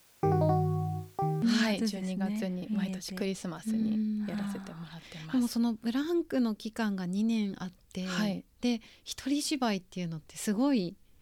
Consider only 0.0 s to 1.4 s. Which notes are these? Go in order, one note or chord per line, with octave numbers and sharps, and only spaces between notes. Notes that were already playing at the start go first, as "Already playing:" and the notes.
G2 D#3 G4
F#4
D#4
F#4
D#3 G4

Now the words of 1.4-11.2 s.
12はい、月ですね。12月に毎年クリスマスにやらせてもらってます。でもそのブランクの期間が2年あって、はい。で一人芝居っていうのってすごい